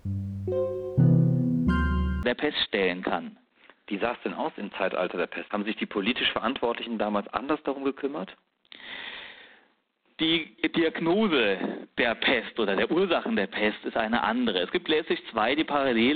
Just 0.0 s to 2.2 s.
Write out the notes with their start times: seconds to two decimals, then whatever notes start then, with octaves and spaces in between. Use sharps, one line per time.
0.05 G2
0.47 F#4 C5
0.98 C3 E3 B3
1.67 D2 F#3 C6 F6 G6